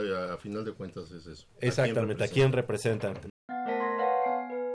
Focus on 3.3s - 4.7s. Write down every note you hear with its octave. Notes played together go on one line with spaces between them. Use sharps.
B3 F#5 A6
A3 A#4 C5 E5 A5 B6
C6 G#6 A#6
B4 C#5 F5 F#5 A5 C6
B3 G#5 C7
B4 G#5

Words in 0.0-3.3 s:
Eh, A, final de cuentas es eso. ¿A Exactamente, ¿a quién representan?